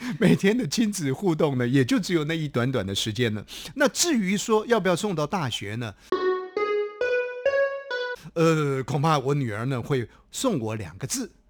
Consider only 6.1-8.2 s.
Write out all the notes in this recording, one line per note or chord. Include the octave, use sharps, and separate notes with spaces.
F#4
G#4
B4
C#5
B4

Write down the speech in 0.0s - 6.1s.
每天的亲子互动呢，也就只有那一短短的时间了。那至于说要不要送到大学呢？